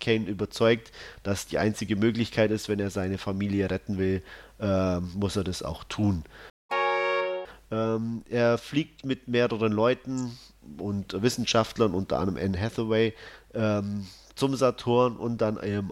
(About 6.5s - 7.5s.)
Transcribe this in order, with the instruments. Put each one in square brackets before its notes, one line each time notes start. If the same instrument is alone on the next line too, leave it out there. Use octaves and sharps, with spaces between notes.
[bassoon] F#3 [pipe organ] A#4 C#5 [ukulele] G#5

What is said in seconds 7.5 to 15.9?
Ähm, er fliegt mit mehreren Leuten und Wissenschaftlern, unter anderem Anne Hathaway, ähm, zum Saturn und dann eben